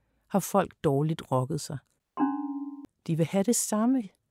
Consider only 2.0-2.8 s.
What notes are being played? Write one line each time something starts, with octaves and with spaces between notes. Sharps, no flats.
C#4 D4 A#5 C6